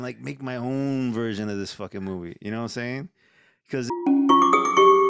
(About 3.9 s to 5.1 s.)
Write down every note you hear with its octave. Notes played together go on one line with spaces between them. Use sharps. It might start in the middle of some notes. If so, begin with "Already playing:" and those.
Already playing: F4
C#4
F4 C#6
D6
G#4 D#6
D6
G4 C#6